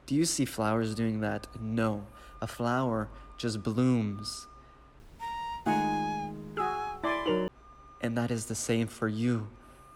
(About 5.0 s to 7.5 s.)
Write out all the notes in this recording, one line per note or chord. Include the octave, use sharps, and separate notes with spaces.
A#5
D#3 G#3 A3 D#4 F4 F#5 G#5 A#5
F#4 G#4 G#5 E6
E4 D5 G#5 C6 A6
F#3 D#4 A#4 F7 F#7